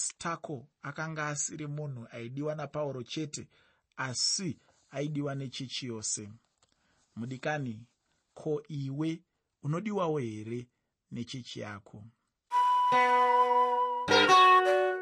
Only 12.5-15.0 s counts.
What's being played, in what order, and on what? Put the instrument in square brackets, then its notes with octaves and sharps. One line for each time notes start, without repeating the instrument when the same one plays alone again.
[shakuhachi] B5
[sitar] B3
G2 A#4
[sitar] F#4 [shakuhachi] C#6
[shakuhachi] D5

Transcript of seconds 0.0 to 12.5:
stako akanga asiri munhu aidiwa napauro chete asi aidiwa nechechi yose. Mudikani ko iwe unodiwawo here nechechi yako?